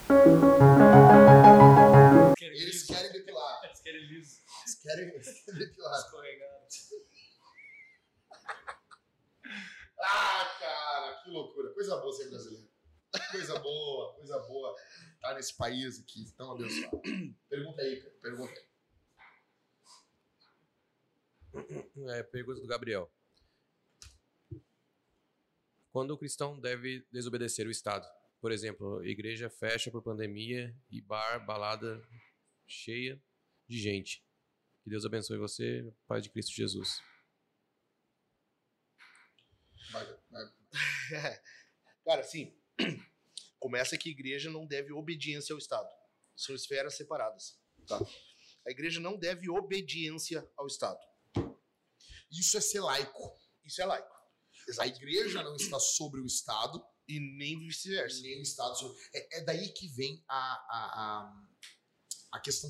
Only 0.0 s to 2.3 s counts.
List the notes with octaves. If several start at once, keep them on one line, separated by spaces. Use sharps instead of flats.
C#4
E3
C#4
C#3
G#3 C#4
C#3 F#5
G#3 C#4 G#5
C#3 G#5
G#3 C#4 G#5
C#3 B5
G#3 C#4 G#5
C#3 G#5
E3 C#4